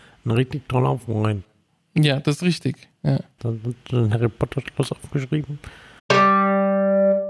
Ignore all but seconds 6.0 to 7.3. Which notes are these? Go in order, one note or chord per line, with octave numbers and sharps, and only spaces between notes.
G3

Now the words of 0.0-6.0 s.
ein richtig toller Freund. Ja, das ist richtig. Ja. Da wird ein Harry Potter Schloss aufgeschrieben,